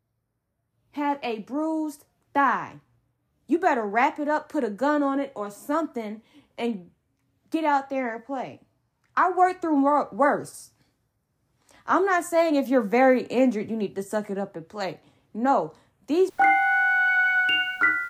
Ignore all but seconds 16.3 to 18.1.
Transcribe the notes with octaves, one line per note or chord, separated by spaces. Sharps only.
F#5 G5 F#6 C7
F7
F6 F#6 B6